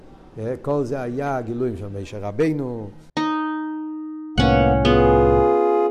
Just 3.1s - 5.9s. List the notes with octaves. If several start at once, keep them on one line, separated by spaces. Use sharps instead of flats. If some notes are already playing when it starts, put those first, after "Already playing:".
D#4
C2 A2 A#3 B3 C#4 F#5
B3 F4 G#4